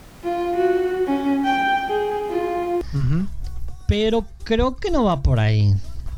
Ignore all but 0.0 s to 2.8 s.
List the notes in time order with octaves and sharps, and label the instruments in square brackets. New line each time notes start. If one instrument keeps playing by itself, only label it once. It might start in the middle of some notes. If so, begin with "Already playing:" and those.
[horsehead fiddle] F4
F#4
C#4
G5
G#4
F4